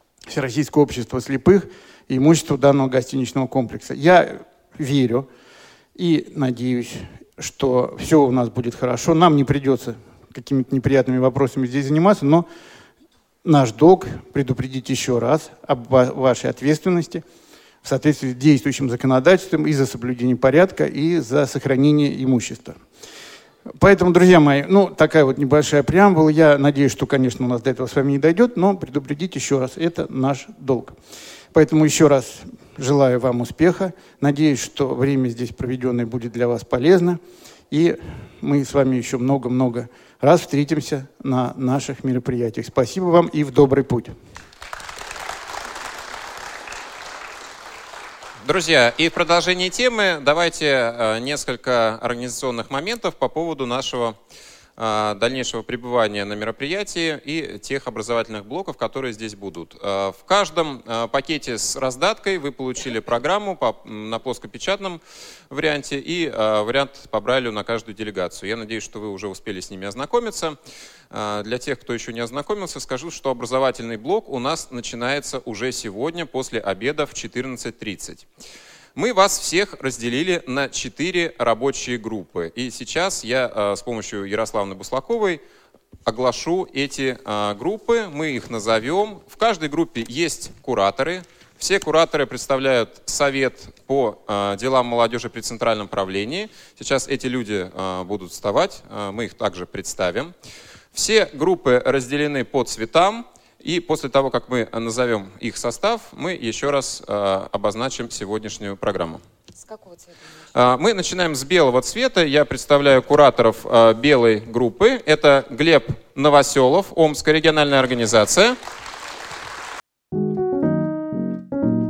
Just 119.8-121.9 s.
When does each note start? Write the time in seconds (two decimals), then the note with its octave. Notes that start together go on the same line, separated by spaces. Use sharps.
120.12 D#3 G#3 F#4
120.37 F#4
120.52 C#4
120.62 D#3 F#3 A#3 D#4
121.12 C#3 F#3 A#3
121.52 C#4
121.62 A#2 F#3 A#3 D#4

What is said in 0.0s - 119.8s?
Всероссийского общества слепых и имуществу данного гостиничного комплекса. Я верю и надеюсь, что все у нас будет хорошо. Нам не придется какими-то неприятными вопросами здесь заниматься, но наш долг предупредить еще раз об ва- вашей ответственности в соответствии с действующим законодательством и за соблюдение порядка, и за сохранение имущества. Поэтому, друзья мои, ну, такая вот небольшая преамбула. Я надеюсь, что, конечно, у нас до этого с вами не дойдет, но предупредить еще раз, это наш долг. Поэтому еще раз желаю вам успеха. Надеюсь, что время здесь проведенное будет для вас полезно. И мы с вами еще много-много раз встретимся на наших мероприятиях. Спасибо вам и в добрый путь. Друзья, и в продолжении темы давайте э, несколько организационных моментов по поводу нашего дальнейшего пребывания на мероприятии и тех образовательных блоков, которые здесь будут. Э, в каждом пакете с раздаткой вы получили программу на плоскопечатном варианте и вариант по Брайлю на каждую делегацию. Я надеюсь, что вы уже успели с ними ознакомиться. Для тех, кто еще не ознакомился, скажу, что образовательный блок у нас начинается уже сегодня после обеда в 14.30. Мы вас всех разделили на четыре рабочие группы. И сейчас я э, с помощью Ярославны Буслаковой оглашу эти э, группы, мы их назовем. В каждой группе есть кураторы. Все кураторы представляют совет по э, делам молодежи при Центральном правлении. Сейчас эти люди будут вставать, мы их также представим. Все группы разделены по цветам. И после того, как мы назовем их состав, мы еще раз э, обозначим сегодняшнюю программу. С какого цвета? Э, мы начинаем с белого цвета. Я представляю кураторов э, белой группы. Это Глеб Новоселов, Омская региональная организация.